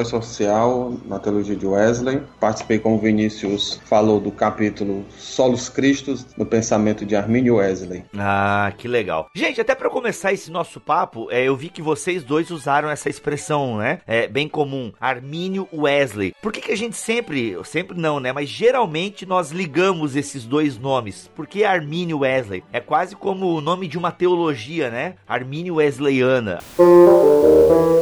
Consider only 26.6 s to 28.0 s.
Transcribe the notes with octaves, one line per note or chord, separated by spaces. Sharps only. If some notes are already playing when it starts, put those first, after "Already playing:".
F3
G3
D3
D#2
E3